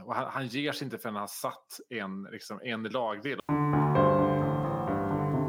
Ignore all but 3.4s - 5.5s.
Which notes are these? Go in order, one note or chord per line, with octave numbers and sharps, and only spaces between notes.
D3
D2
G2 C5
D3
A1
A1
G2
D3
C3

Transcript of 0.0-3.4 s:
Och han, han ger sig inte förrän han har satt en, liksom, en lagdel.